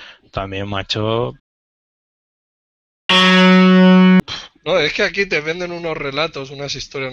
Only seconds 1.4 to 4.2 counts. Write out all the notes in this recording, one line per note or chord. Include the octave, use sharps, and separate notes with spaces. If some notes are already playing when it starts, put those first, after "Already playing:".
F#3